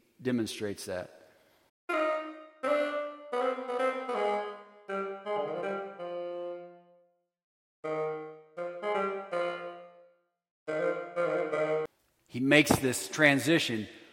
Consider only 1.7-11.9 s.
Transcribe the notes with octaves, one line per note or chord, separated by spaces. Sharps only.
F4
D#4
C4
D4
B3
C4
B3
C4
B3
G#3
G3
G#3
D3
D#3
F3
G3
F3
D#3
F3
G#3
G3
F3
D#3
F3
F3
D#3
F3
D#3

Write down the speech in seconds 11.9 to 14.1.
He makes this transition.